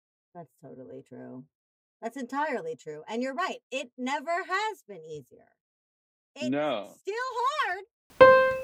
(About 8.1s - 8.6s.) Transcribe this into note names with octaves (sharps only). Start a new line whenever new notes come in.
C5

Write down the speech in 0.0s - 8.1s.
That's totally true. That's entirely true. And you're right. It never has been easier. It's no. still hard.